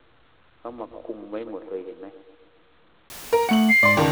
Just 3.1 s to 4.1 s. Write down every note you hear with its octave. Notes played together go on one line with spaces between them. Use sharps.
A#4
A3 F#5 C#7 F#7
C7
G#2 D5 C6
C#2 D#3 D5 A5